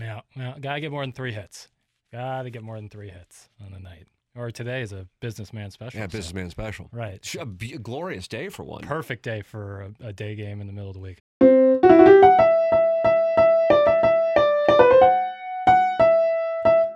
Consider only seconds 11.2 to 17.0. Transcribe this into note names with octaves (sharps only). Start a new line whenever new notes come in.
C4
F#4
E4
F#4
G4
F#5
E5
E5
E5
E5
D5
E5
E5
D5
D5
B4
C5
F#5
F#5
E5
E5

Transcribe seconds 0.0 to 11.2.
Yeah, yeah. Gotta get more than three hits. Gotta get more than three hits on the night. Or today is a businessman special. Yeah, so- businessman special. Right. A, be- a glorious day for one. Perfect day for a, a day game in the middle of the week.